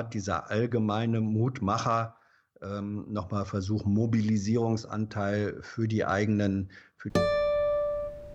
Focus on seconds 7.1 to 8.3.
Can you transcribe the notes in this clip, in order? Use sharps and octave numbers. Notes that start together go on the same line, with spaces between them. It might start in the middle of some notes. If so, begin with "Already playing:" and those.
D5